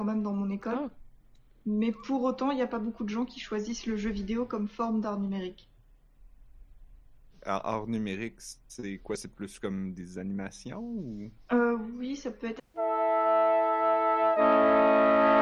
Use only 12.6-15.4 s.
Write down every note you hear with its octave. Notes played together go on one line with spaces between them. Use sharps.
E4 A4 E5
A3 C#4 E4 A4 D#5